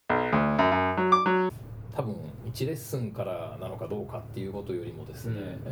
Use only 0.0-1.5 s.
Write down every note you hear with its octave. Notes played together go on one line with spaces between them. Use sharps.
B1
D2
F#2
F#2
F#3
D6
F#3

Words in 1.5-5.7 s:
多分 1レッスンからなのかどうかっていうことよりもですね、うん。